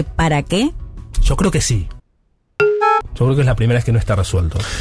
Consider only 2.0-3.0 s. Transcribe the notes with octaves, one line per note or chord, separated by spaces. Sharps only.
G#4
A4 G#5